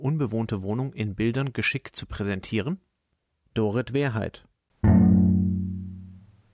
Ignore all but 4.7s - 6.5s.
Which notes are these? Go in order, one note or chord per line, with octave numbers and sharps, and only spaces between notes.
F#2 A2